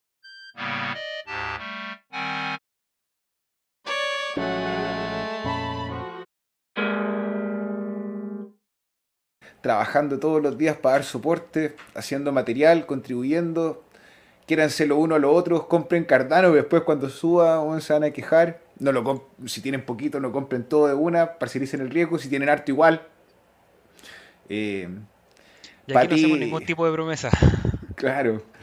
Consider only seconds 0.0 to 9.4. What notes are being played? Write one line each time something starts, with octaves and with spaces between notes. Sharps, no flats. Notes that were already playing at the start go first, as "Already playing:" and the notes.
G6
A2 C#3 G3 A#3 B3
D5 D#5
D2 G#2 G4 A5
G3 A3
D#3 G3 C4 F#5 G#5
C#5 D5
A1 F3 F#3 G#3 A3 C#4 G#4 F#5
F2 A#2 C#4 A5 B5
F3 F#4
G3 G#3 A#3